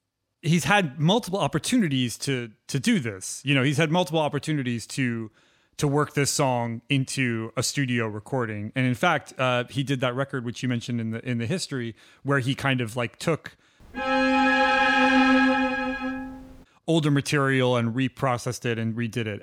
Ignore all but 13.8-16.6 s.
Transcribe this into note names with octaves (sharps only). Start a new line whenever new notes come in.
C4 G#5